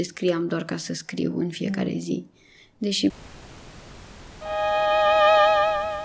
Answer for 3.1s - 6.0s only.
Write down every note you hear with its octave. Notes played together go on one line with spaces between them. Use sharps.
D#5 G#5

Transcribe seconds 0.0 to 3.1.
scriam doar ca să scriu în fiecare zi. Deși